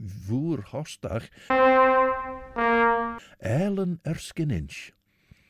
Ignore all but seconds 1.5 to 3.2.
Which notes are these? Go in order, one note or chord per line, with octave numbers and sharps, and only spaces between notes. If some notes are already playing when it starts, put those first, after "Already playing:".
Already playing: C4
A#3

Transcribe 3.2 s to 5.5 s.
elen erskinninch.